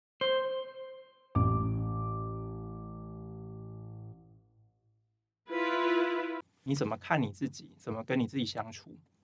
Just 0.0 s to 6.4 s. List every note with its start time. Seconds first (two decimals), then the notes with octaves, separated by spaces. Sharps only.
0.21 C5
1.35 A1 D6
5.51 E4 F4 B4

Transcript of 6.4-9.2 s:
你怎么看你自己？怎么跟你自己相处？